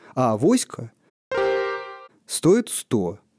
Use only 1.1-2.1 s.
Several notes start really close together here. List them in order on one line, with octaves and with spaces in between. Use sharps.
C5 A#4 G4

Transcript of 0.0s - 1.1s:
а авоська